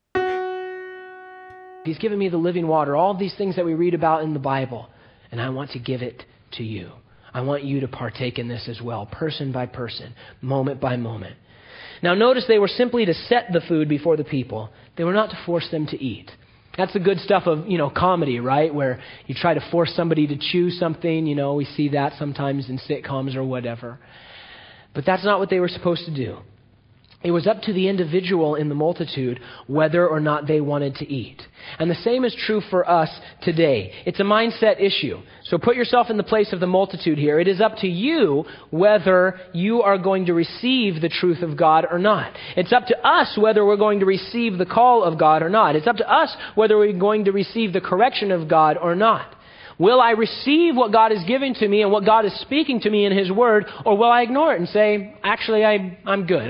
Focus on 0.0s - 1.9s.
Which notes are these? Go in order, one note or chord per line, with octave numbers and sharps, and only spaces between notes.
F#4